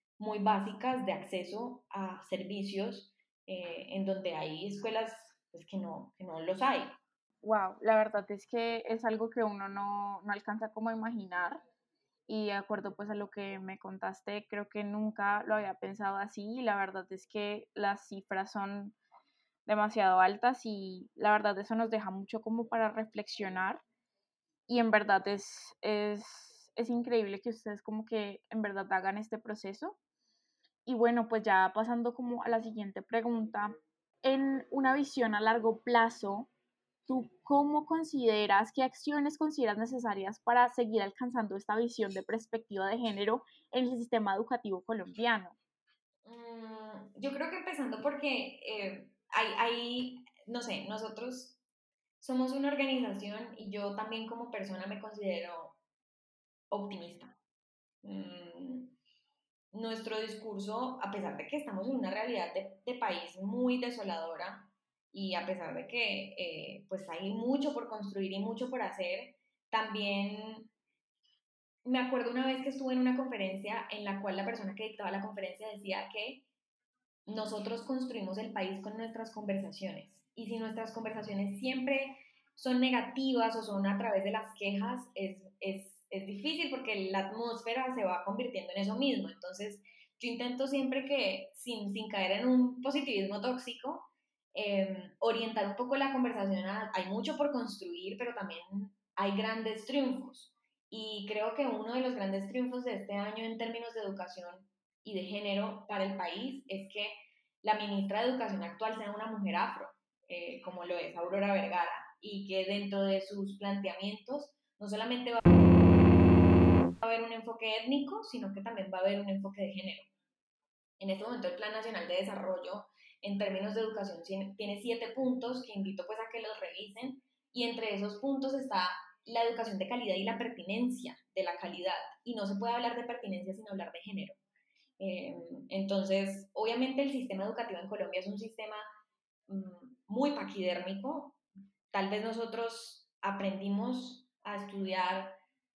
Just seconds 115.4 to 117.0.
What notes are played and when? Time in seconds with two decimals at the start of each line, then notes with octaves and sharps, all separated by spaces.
115.46 F2 G#2 F3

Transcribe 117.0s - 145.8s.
a haber un enfoque étnico, sino que también va a haber un enfoque de género. En este momento el Plan Nacional de Desarrollo en términos de educación tiene siete puntos que invito pues a que los revisen y entre esos puntos está la educación de calidad y la pertinencia de la calidad. Y no se puede hablar de pertinencia sin hablar de género. Eh, entonces, obviamente el sistema educativo en Colombia es un sistema mm, muy paquidérmico. Tal vez nosotros aprendimos a estudiar